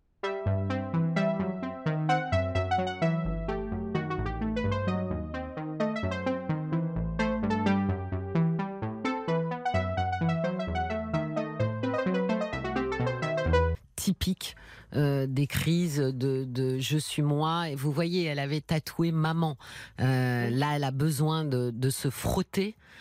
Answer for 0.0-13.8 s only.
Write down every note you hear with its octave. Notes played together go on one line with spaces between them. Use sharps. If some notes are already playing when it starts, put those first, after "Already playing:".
G3 E5
G2
C4
E3
G3 E5
F#2
C4
D#3
C4 F#5
F#2 E5
F#2 E5
F#5
F#3
F#5
E3 E5
G1
A3 G4
F#2
D#3 F#4
F#4
A1
G4
A3
B4
G2
C5
F#3 D#5
D#2
C4
D#3
A3 D#5
E5
F#2
C5
C4
D#3
E3
A1
A3 C5
G2
A4
G3 G4
F#2
F#2
E3
G3
A2
C4 A4
E3 B4
B3
F#5
F#2 E5
F#2 F#5
F#5
E3
E5
F#3 C5
E5
E2
F#5
A3 E5
D#3 E5
A3 D#5
A2 C5
C4 B4
D#5
C5
F#3
B4
A3 C5
D#5
C2 E5
F#4
C4 G4
A4
B2
C5
D#3 E5
C5
E2
B4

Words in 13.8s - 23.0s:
typique euh, des crises de, de je suis moi. Et vous voyez, elle avait tatoué maman. Euh, là, elle a besoin de, de se frotter